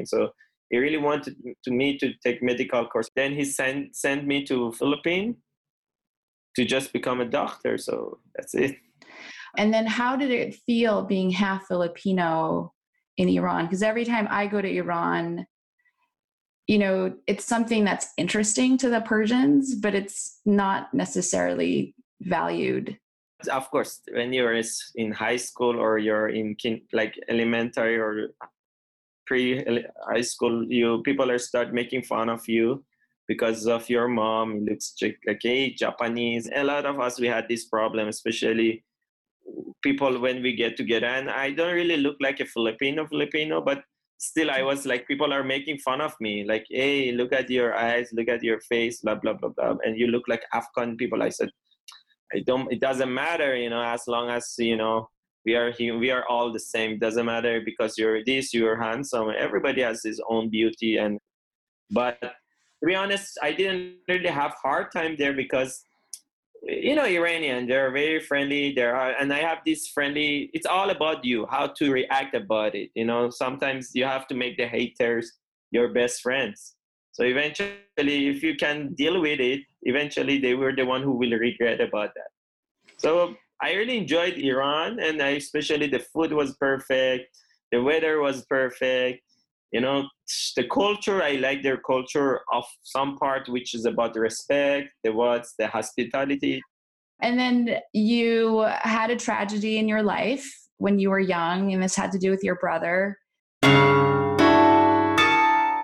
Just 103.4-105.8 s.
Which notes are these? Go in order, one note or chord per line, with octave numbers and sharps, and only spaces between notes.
G2 C#3 F5 A#5 C#6
D4 E4 F#4 C#6
A#4 A5 D#6 C#7